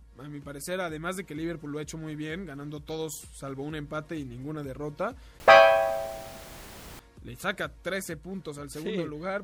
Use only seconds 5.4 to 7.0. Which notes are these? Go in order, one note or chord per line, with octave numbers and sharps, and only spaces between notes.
C#5 E5 G5 G#5 B5 D#6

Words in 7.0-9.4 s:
le saca 13 puntos al segundo Sí. lugar.